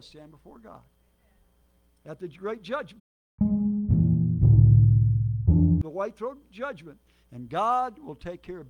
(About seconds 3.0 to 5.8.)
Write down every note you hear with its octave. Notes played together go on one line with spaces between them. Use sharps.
G#3
F2 A#2 E3
C2 A2 D3
F2 E3 F3 D4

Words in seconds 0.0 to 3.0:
stand before God. At the great judgment,